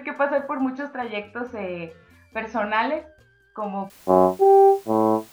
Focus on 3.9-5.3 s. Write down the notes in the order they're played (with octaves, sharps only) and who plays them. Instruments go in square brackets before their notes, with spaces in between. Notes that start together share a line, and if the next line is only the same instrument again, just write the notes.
[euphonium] F#2
G4
A2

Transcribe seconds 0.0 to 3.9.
que pasar por muchos trayectos eh, personales como